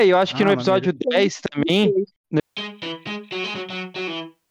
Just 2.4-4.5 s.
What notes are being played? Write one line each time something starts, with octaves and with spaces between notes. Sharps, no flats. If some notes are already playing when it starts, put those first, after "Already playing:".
G#3
E3
G#3
F#3
G#3
F#3
F#3
F#3
E3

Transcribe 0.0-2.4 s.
eu acho que Ah, no episódio maneiro. 10 também, no